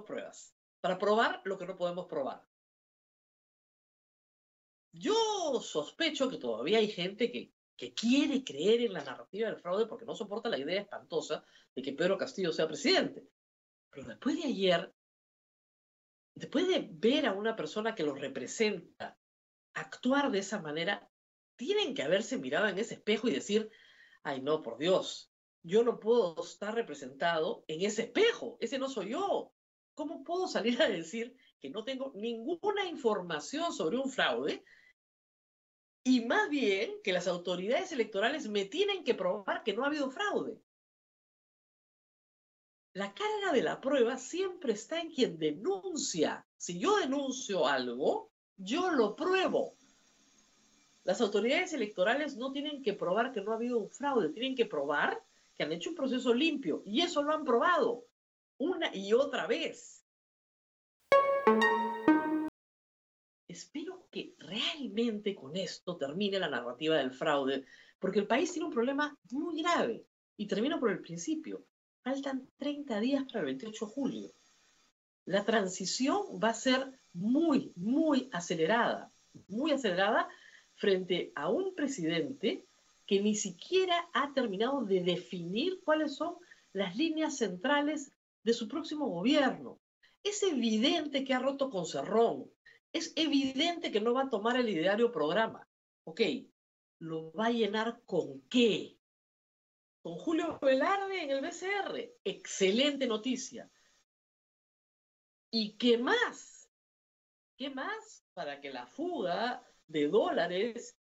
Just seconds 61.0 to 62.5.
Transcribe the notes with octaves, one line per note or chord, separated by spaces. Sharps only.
C#5
A3
A#5
D#4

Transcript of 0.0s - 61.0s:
pruebas para probar lo que no podemos probar. Yo sospecho que todavía hay gente que, que quiere creer en la narrativa del fraude porque no soporta la idea espantosa de que Pedro Castillo sea presidente. Pero después de ayer, después de ver a una persona que lo representa actuar de esa manera, tienen que haberse mirado en ese espejo y decir, ay no, por Dios, yo no puedo estar representado en ese espejo, ese no soy yo. ¿Cómo puedo salir a decir que no tengo ninguna información sobre un fraude y más bien que las autoridades electorales me tienen que probar que no ha habido fraude. La carga de la prueba siempre está en quien denuncia. Si yo denuncio algo, yo lo pruebo. Las autoridades electorales no tienen que probar que no ha habido un fraude, tienen que probar que han hecho un proceso limpio y eso lo han probado. una y otra vez.